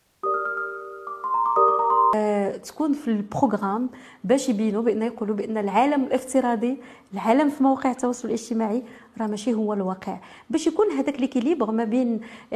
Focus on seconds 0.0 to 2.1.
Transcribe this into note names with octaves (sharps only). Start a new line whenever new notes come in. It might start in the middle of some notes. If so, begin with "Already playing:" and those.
G4 A#4 D5 D#6
F6
F6
F6
D6
C6
A#5
D6
G4 A#4 D5 D#6
D6
A#5
C6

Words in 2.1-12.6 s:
تكون في ال programme باش يبينوا بأن يقولوا بأن العالم الافتراضي العالم في مواقع التواصل الاجتماعي راه ماشي هو الواقع. باش يكون هذاك l'équilibre ما بين